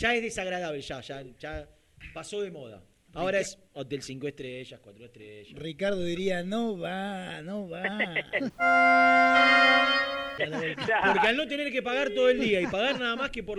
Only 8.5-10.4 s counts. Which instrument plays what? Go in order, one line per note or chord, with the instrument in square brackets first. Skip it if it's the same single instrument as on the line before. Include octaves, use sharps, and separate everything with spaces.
[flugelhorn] C4 [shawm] F5
[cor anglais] C#4 [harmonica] D#5